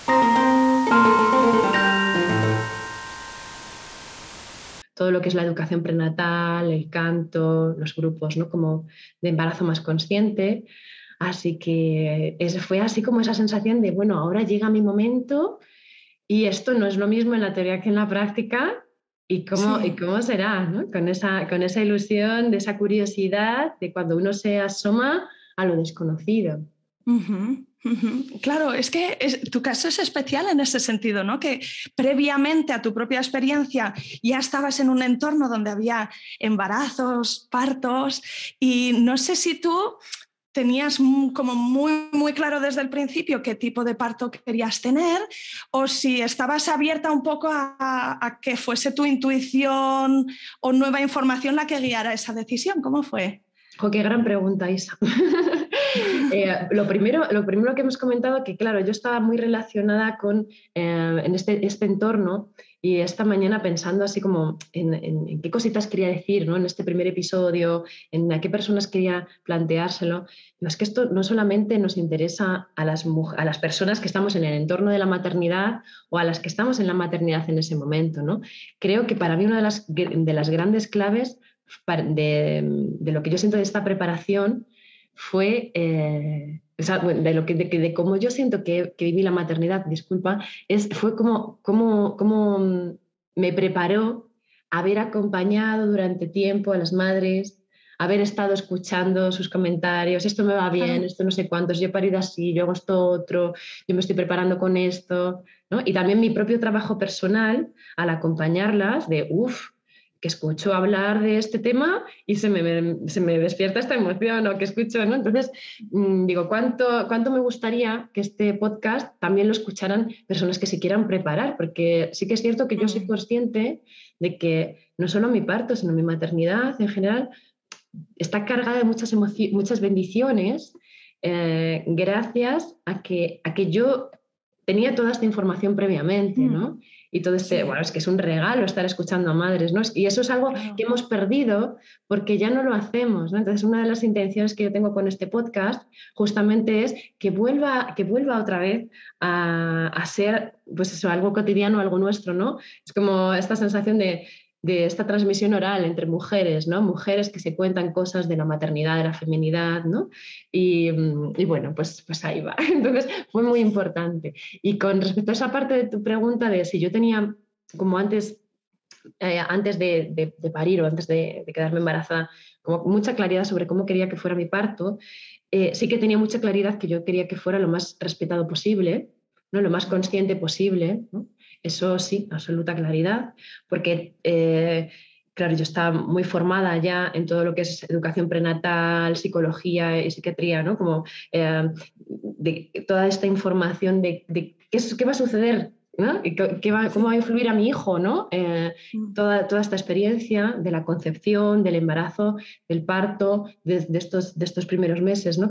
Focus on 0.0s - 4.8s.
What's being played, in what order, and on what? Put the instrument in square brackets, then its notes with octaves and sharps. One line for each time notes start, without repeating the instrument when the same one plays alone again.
[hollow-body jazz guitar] C4 C5 [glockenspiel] A#5 D#6 A#6
[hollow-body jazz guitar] A#3 A#4
C4 C5
A4
[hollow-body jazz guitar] A#3 A#4 [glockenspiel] A5 C6 F6
[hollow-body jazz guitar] A3 A4
A3 A4
C4 C5
A#3 A#4
A3 A4
G3 G4
[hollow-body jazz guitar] G3 G4 [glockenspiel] G6 A#6 F7
[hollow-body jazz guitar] F3 F4
A2 A3
A2 A3